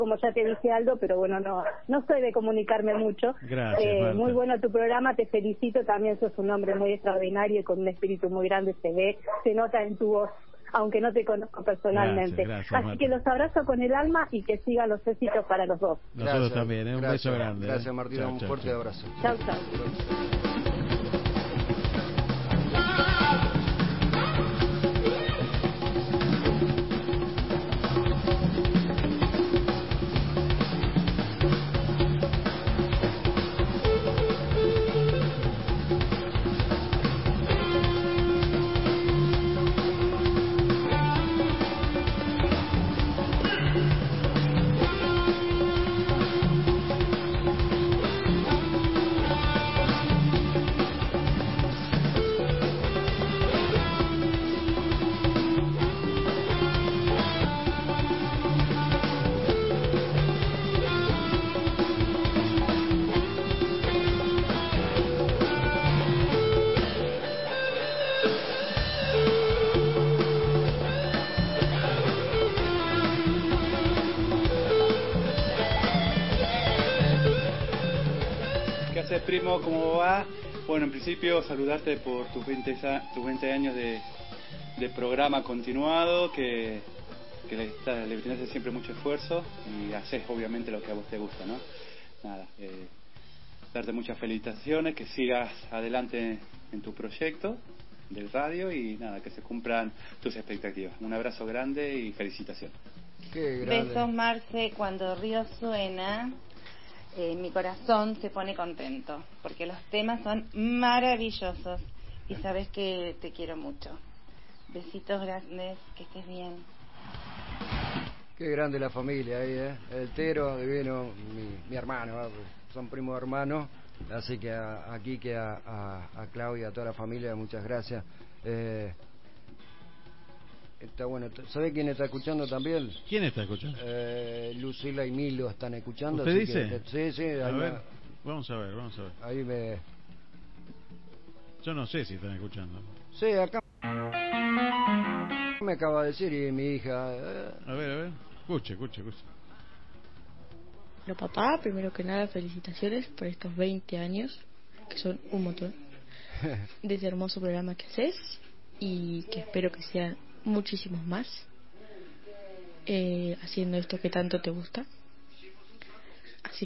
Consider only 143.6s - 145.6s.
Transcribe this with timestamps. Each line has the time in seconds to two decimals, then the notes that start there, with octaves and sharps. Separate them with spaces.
143.84 A#2
144.14 F4
144.33 A#3
144.57 B3
144.72 B5
144.88 G#3
145.05 F2
145.31 C#4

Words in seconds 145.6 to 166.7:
me acaba de decir y mi hija... eh, A ver, a ver. Escuche, escuche, escuche. Bueno, papá, primero que nada, felicitaciones por estos 20 años, que son un montón, de ese hermoso programa que haces y que espero que sean muchísimos más, eh, haciendo esto que tanto te gusta. Así